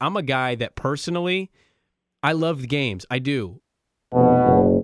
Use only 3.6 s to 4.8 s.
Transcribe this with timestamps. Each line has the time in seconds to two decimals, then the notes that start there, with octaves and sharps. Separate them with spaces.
4.14 F1 B2
4.46 F#1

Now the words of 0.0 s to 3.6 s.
I'm a guy that personally, I love games. I do.